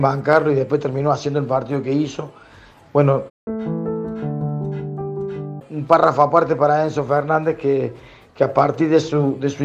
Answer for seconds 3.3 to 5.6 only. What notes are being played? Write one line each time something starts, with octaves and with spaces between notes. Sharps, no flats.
A3
E3
A4
A3
D3
D3
G3
D3
G4
G3
D3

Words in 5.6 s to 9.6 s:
un párrafo aparte para Enzo Fernández que, a partir de su